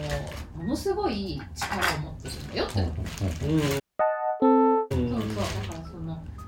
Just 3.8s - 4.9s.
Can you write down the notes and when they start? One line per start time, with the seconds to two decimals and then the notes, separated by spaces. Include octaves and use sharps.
3.99 D#5 F#5 A5
4.42 C4 A4